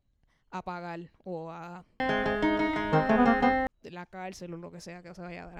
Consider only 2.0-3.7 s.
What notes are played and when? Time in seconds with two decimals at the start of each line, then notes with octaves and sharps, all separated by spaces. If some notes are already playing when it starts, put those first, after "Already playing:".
Already playing: C4
2.09 G#3
2.26 G#3
2.42 D#4
2.59 D#4
2.76 G#3
2.93 D#3 C4
3.09 G#3 A3
3.17 B3
3.25 A#3 C4
3.42 B3 C4